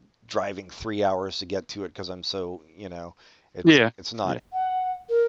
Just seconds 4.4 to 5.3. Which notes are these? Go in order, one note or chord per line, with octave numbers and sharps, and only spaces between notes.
F#5
A#4